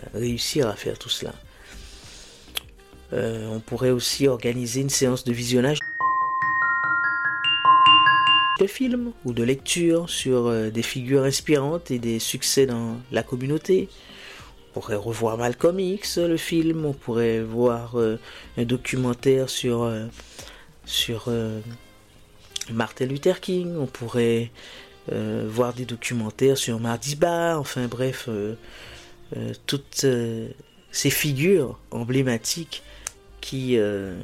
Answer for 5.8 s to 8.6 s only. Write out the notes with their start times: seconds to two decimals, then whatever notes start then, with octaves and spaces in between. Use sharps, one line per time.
5.81 A#6
6.01 C6
6.22 C6
6.42 A#6
6.62 F6
6.84 F6
7.04 G#6
7.25 G#6
7.44 F7
7.65 C6
7.86 F7
8.06 G#6
8.27 F7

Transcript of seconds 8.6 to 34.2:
de films ou de lecture sur euh, des figures inspirantes et des succès dans la communauté. On pourrait revoir Malcolm X, le film. On pourrait voir euh, un documentaire sur, sur Martin Luther King. On pourrait voir des documentaires sur Mardiba. Enfin bref, toutes ces figures emblématiques qui